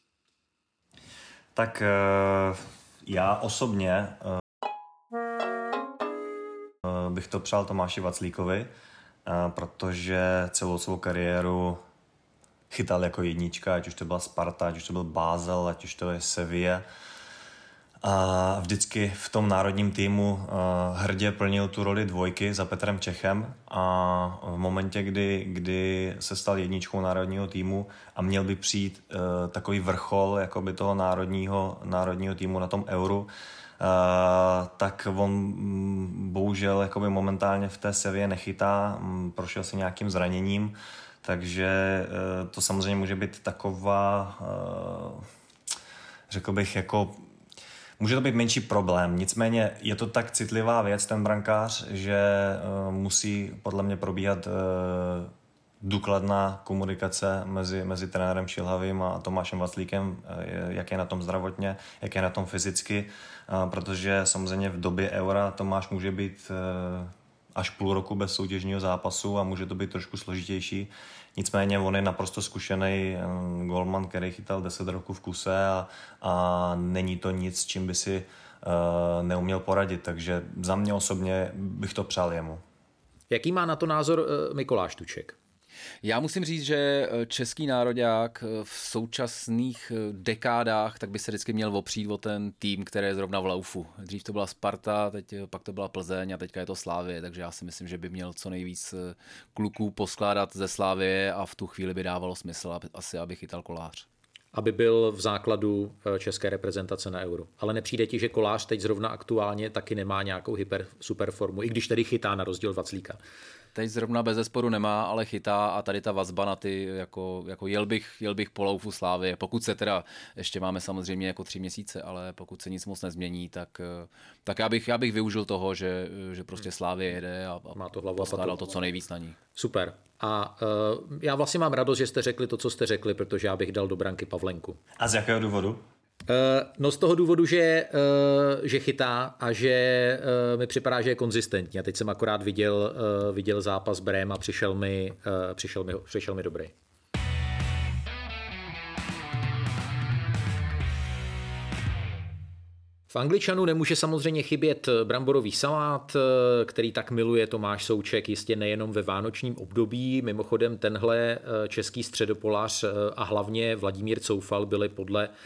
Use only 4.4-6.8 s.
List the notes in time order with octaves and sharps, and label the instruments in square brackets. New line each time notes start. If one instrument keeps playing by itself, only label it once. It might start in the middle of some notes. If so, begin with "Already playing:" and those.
[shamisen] G#5 B5
[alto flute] A#3
[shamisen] F#3 E5
C4 C#4 G#4
[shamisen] B3 D4 E4 [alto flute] G#4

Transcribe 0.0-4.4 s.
Tak eh, já osobně eh,